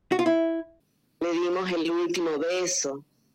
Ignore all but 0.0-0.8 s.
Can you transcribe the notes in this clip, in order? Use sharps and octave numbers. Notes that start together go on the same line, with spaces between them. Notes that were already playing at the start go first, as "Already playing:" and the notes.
F#4
F4
E4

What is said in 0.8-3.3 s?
le dimos el último beso,